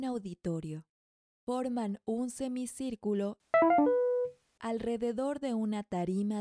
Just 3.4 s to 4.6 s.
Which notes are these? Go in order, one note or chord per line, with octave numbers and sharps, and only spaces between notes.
E5
E4
F5
D4
B4